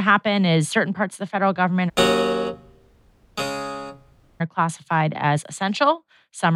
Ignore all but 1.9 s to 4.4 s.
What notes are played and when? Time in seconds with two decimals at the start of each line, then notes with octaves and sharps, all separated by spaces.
1.97 D#2 D#3 F#3 C#4 F#4
3.38 C#3 G#3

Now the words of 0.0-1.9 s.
happen is certain parts of the federal government